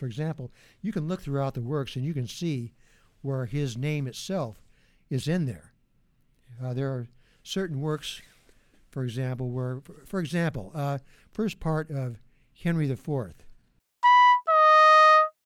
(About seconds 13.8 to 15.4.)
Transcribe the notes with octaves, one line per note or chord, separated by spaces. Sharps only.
B5
D#5